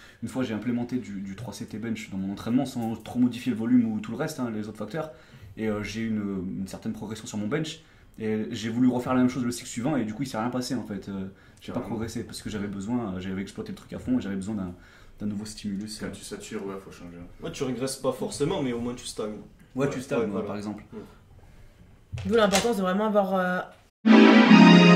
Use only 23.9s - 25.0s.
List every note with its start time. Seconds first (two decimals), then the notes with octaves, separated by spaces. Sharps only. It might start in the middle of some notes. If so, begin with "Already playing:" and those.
24.04 A3 B3 C#4 D#4 E4 G4
24.44 F3 G#3 A#5 D#6